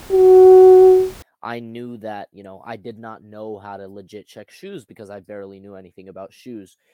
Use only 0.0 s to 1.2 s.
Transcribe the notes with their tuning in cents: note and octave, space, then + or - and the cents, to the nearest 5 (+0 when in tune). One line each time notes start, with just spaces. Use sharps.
F#4 +10